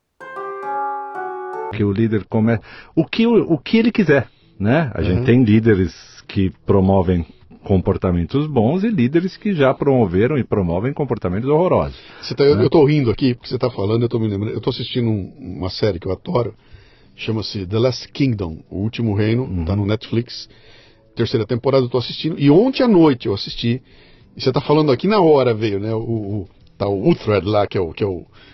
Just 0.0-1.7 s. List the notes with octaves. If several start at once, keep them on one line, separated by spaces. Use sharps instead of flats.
C5
G4
C#4
F#4
A4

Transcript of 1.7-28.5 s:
que o líder come... o que o, o que ele quiser, né? A uhum. gente tem líderes que promovem comportamentos bons e líderes que já promoveram e promovem comportamentos horrorosos. Tá, eu, estou rindo aqui porque você está falando, eu estou me lembrando. Eu estou assistindo um, uma série que eu adoro, chama-se The Last Kingdom, O Último Reino, está uhum. no Netflix. Terceira temporada eu estou assistindo. E ontem à noite eu assisti e você está falando aqui na hora veio, né? O, o, tá Uthred lá, que é o, que é o,